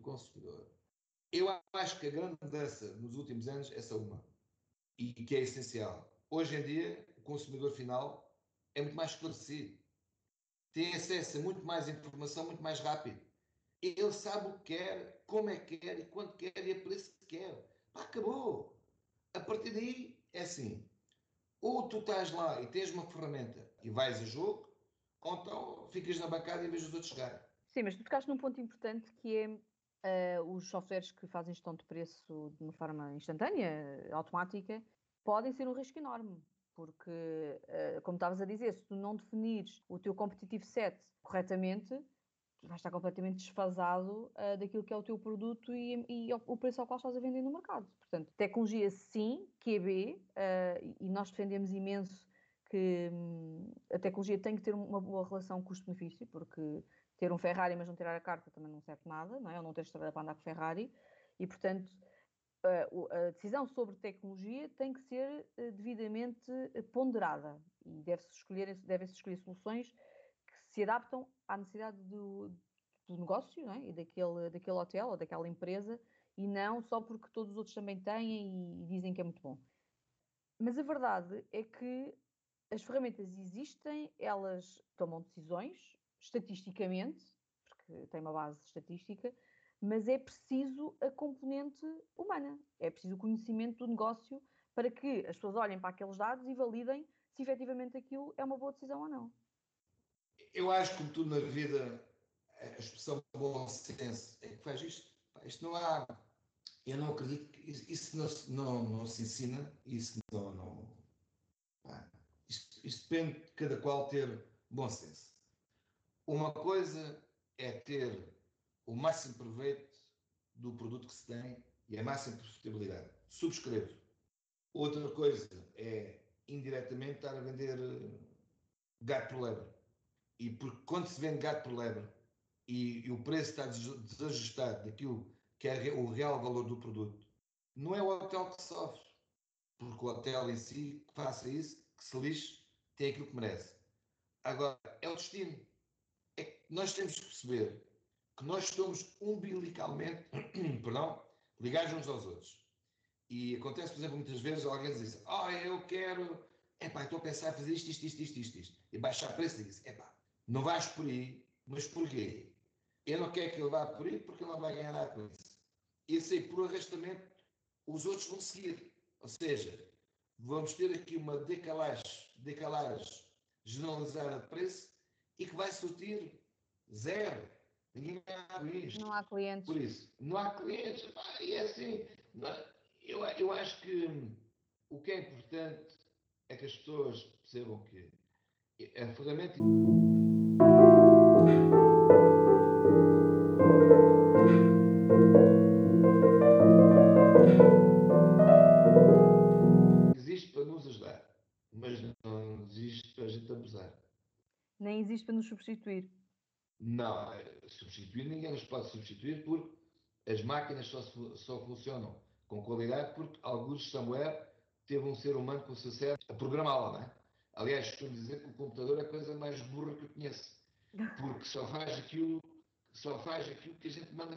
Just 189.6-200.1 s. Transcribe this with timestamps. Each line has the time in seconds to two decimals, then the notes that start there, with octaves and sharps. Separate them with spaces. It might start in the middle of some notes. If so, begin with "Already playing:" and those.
Already playing: A2 E3
189.85 A2 E3
190.60 A2 E3 E4 F#4
190.78 F4 G4
190.97 E4 F#4
191.35 G2 E3 F#4 G#4
191.72 G4 A4
192.10 G2 E3 A4 B4
192.47 G4 A4
192.85 G2 E3 G#4 A#4
193.59 G2 E3 C5
193.70 B4
193.80 A#4
193.90 A4 B4
194.35 A2 F3 A#4 C5
195.10 A2 F3 A#4 C5
195.35 B4 C#5
195.85 A2 F3
196.03 A#4 C5
196.22 A#4 C5
196.41 C5 D5
196.60 A2 C#5 D#5
196.63 F3
196.78 C5 D5
196.91 D5
196.97 C#5 D#5
197.16 C5 D5
197.35 E2 B2 F#3 B4 C#5
197.60 A4 B4
198.09 E2 B2 F#3 C5 D5
198.39 D#5
198.47 D5 E5
198.85 E2 B2 F#3 A#4
198.96 B4
199.08 G#4 A#4
199.60 E2 B2 F#3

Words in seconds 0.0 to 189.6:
consumidor. Eu acho que a grande mudança nos últimos anos é só uma, e que é essencial. Hoje em dia, o consumidor final é muito mais esclarecido, tem acesso a muito mais informação, muito mais rápido. Ele sabe o que quer, como é que quer e quando quer e a preço que quer. Pá, acabou. A partir daí é assim: ou tu estás lá e tens uma ferramenta e vais a jogo, ou então ficas na bancada e vês os outros chegar. Sim, mas tu tocaste num ponto importante que é uh, os softwares que fazem gestão de preço de uma forma instantânea, automática, podem ser um risco enorme. Porque, uh, como estavas a dizer, se tu não definires o teu competitivo set corretamente, vais estar completamente desfasado uh, daquilo que é o teu produto e, e, o preço ao qual estás a vender no mercado. Portanto, tecnologia sim, QB, uh, e nós defendemos imenso que hum, a tecnologia tem que ter uma boa relação custo-benefício, porque ter um Ferrari mas não tirar a carta também não serve nada, não é? Ou não ter estrada para andar com Ferrari. E, portanto, a decisão sobre tecnologia tem que ser eh, devidamente eh, ponderada e deve-se escolher, devem -se escolher soluções que se adaptam à necessidade do, do negócio é? e daquele, daquele hotel ou daquela empresa e não só porque todos os outros também têm e, e dizem que é muito bom. Mas a verdade é que as ferramentas existem, elas tomam decisões, estatisticamente, porque tem uma base estatística, mas é preciso a componente humana, é preciso o conhecimento do negócio para que as pessoas olhem para aqueles dados e validem se efetivamente aquilo é uma boa decisão ou não. Eu acho que, tudo na vida, a expressão bom senso é que faz isto. Isto não há. Eu não acredito que isso não, não, não se ensina, isso não. não isto, isto depende de cada qual ter bom senso. Uma coisa é ter o máximo proveito do produto que se tem e a máxima profitabilidade. Subscrevo. Outra coisa é, indiretamente, estar a vender eh, gato por lebre. E porque quando se vende gato por lebre e, e o preço está desajustado daquilo que é o real valor do produto, não é o hotel que sofre. Porque o hotel em si, que faça isso, que se lixe, tem aquilo que merece. Agora, é o destino é que nós temos que perceber que nós estamos umbilicalmente perdão, ligados uns aos outros. E acontece, por exemplo, muitas vezes alguém diz: Ah, oh, eu quero, epá, estou a pensar em fazer isto, isto, isto, isto, isto, isto. e baixar preço e diz: Epá, não vais por aí, mas porquê? Eu não quero que ele vá por aí porque ele não vai ganhar nada com isso. E sei, por arrastamento, os outros vão seguir. Ou seja, vamos ter aqui uma decalagem, decalagem generalizada de preço e que vai surtir zero. Ninguém isto. Não há clientes. Por isso, não há clientes. E é assim, eu, eu acho que o que é importante é que as pessoas percebam que a ferramenta